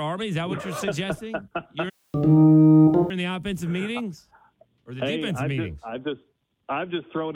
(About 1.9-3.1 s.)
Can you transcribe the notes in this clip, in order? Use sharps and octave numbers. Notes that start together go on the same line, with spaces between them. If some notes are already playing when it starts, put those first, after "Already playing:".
D3
D#3
F3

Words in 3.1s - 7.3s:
in the offensive meetings or the Hey, defensive I've meetings? Just, I've just I've just thrown